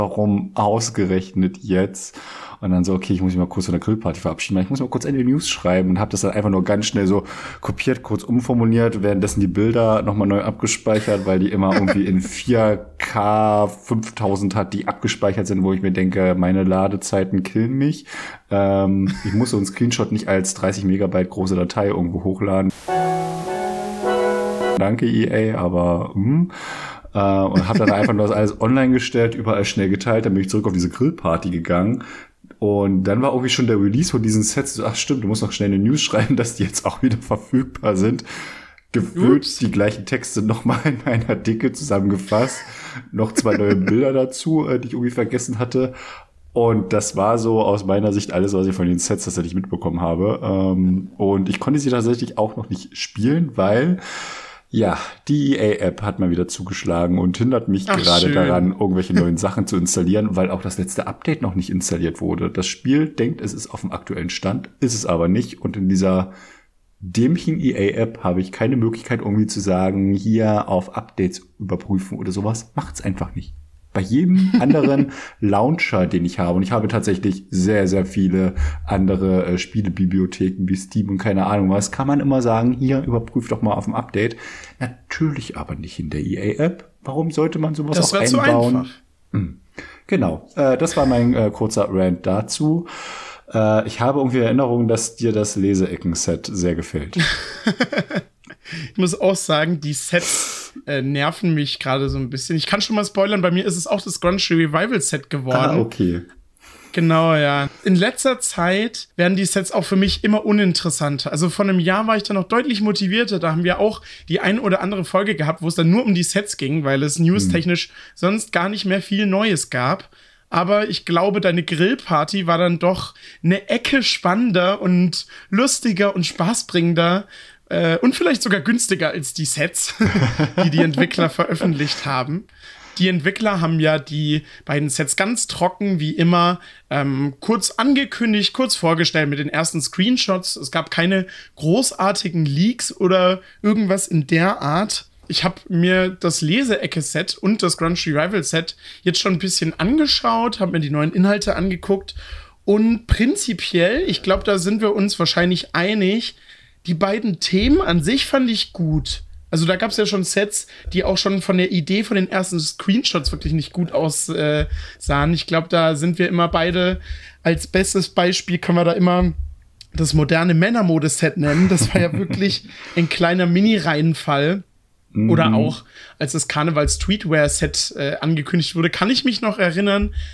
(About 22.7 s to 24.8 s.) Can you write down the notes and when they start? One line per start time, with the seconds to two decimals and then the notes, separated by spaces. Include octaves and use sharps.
22.88 E3 F#4 C#5 F#5 A5
23.46 G#3 F#4 C#5 F#5 A5
24.03 F#4 B4 E5 B5
24.61 F#4 B4 E5 B5